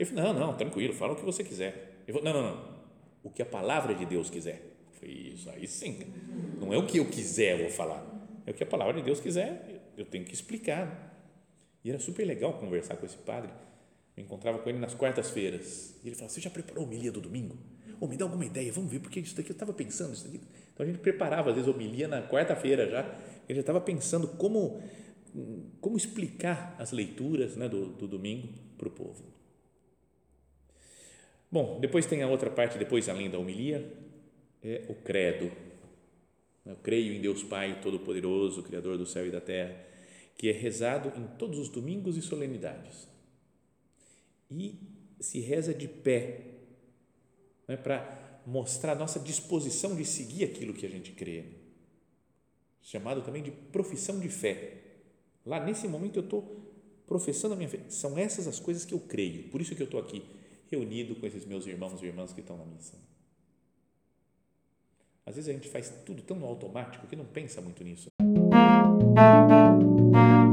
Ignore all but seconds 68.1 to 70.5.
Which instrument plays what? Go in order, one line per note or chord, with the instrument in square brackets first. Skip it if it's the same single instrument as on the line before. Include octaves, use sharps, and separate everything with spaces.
[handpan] G#3
F3
[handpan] G#3 [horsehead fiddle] A#3
[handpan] G#3
G#3
A#2
[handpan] A#2 [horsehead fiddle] A3
[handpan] D4
[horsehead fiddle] A3 [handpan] D4
[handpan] F#3
F#3
A#2
[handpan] A#2 [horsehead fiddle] A#3
[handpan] D4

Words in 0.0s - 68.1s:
Eu falei, não, não, tranquilo, fala o que você quiser. Eu falei, não, não, não, o que a palavra de Deus quiser. Falei, isso aí sim, não é o que eu quiser vou falar, é o que a palavra de Deus quiser, eu tenho que explicar. E era super legal conversar com esse padre, eu encontrava com ele nas quartas-feiras, e ele falava, você já preparou a homilia do domingo? Ou me dá alguma ideia, vamos ver, porque isso daqui eu estava pensando, isso daqui. Então a gente preparava às vezes homilia na quarta-feira já, ele já estava pensando como como explicar as leituras né, do, do domingo para o povo. Bom, depois tem a outra parte, depois além da homilia, é o credo. Eu creio em Deus Pai Todo-Poderoso, Criador do céu e da terra, que é rezado em todos os domingos e solenidades. E se reza de pé, né, para mostrar nossa disposição de seguir aquilo que a gente crê chamado também de profissão de fé. Lá nesse momento eu estou professando a minha fé. São essas as coisas que eu creio. Por isso que eu estou aqui reunido com esses meus irmãos e irmãs que estão na missa. Às vezes a gente faz tudo tão automático que não pensa muito nisso.